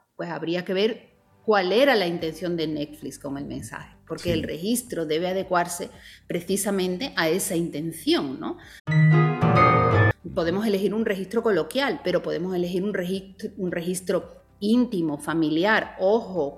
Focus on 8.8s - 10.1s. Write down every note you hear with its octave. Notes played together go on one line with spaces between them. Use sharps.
D#3 B6
B3 F4 G#4
A#2 E3 F#3 G3 A3
E1 A#4 C5 D#6 C7 C#7
G#2 E4 G#5 A6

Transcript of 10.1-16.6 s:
Podemos elegir un registro coloquial, pero podemos elegir un registro, un registro íntimo, familiar, ojo,